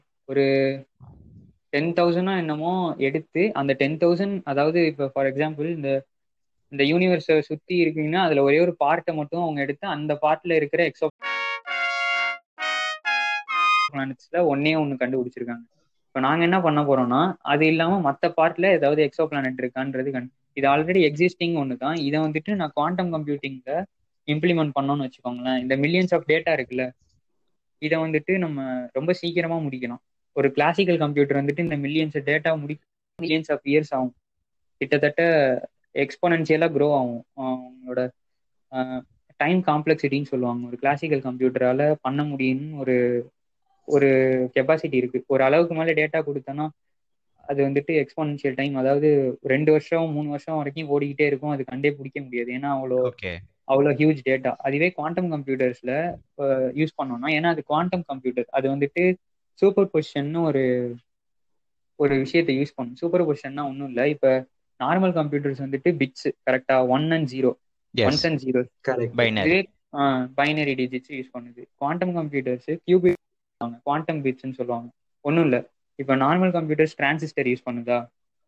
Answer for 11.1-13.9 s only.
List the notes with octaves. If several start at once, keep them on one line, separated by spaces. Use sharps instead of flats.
A#3 C#4 F#4 A#4 C#5
C4 F#4 C#5 F5
A#3 D#4 F#4
C4 D#4 F#4 D#5 F#5
C4 F4 F5 G#5
C4 F4 C6 D#6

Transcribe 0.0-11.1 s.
ஒரு டென் தௌசண்டோ என்னமோ எடுத்து அந்த டென் தௌசண்ட் அதாவது இப்போ ஃபார் எக்ஸாம்பிள் இந்த இந்த யூனிவர்ஸை சுத்தி இருக்கீங்கன்னா அதுல ஒரே ஒரு பார்ட்டை மட்டும் அவங்க எடுத்து அந்த பார்ட்ல இருக்கிற எக்ஸோ